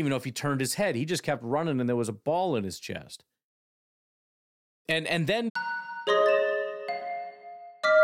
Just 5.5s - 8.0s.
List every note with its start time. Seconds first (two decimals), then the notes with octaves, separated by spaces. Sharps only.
5.55 A#5 F#6
6.07 G#4 C#5 D#5 C6 D#6 A#6
6.26 A6 E7
6.88 F5
7.84 D#5 D6 F6 B6